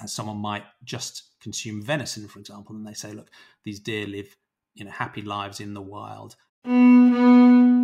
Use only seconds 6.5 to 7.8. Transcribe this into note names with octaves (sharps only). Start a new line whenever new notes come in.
B3
B3